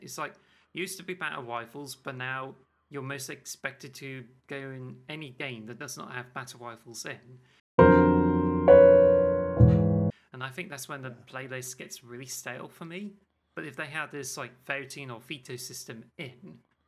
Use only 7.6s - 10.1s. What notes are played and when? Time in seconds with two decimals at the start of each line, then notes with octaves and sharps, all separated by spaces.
7.78 F2 D3 F#3 A#4 C5
8.68 B4 C#5
9.57 G#2 E3